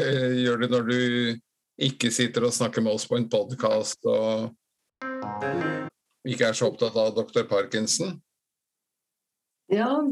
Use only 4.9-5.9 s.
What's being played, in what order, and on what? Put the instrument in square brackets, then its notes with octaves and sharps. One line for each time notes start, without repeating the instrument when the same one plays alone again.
[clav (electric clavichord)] C4
G#2
[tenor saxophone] C#3 [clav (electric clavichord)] C4
[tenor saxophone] F3
[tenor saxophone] D#3 [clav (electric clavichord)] C4